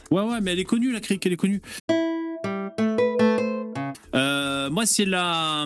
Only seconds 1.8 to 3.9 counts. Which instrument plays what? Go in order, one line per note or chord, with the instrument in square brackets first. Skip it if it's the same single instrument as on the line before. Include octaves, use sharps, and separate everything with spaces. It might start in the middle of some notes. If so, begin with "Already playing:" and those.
[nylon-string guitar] E4
G3
A3
B4
A3
C5
C#3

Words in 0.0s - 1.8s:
Ouais, ouais, mais elle est connue, la Crick, elle est connue.